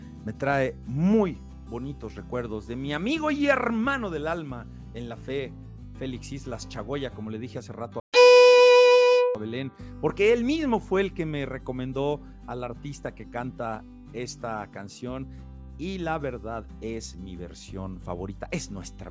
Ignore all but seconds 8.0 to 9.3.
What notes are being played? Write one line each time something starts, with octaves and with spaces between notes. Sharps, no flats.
B4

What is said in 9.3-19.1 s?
a Belén, porque él mismo fue el que me recomendó al artista que canta esta canción y la verdad es mi versión favorita, es nuestra